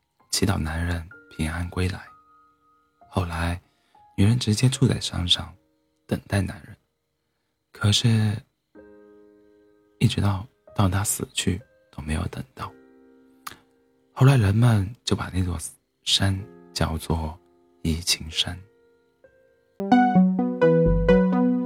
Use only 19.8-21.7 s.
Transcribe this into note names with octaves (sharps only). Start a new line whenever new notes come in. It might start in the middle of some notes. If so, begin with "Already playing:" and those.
Already playing: G3
B3 F#5
F#3
B3
E3 B4
G1
F#3 B4
B3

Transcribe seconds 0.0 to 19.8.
祈祷男人平安归来。后来，女人直接住在山上，等待男人。可是，一直到。到他死去都没有等到。后来人们就把那座山叫做怡情山。